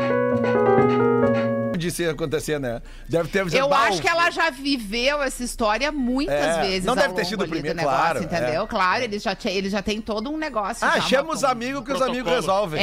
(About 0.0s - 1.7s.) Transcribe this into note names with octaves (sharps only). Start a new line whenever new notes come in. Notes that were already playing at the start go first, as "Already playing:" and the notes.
Already playing: B2 C#5
B4
A#2 C#5
B4
G#4
G4
B2 G#4
A#4
A#2 C#5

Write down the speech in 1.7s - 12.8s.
o disso ia acontecer, né? Deve ter Eu bah, acho que ela já viveu essa história muitas É, vezes. não ao deve ter sido o primeiro, negócio, claro, entendeu? é. Claro, eles já, eles já têm todo um negócio. Ah, chama uma- os amigos que os protocolo. amigos resolvem.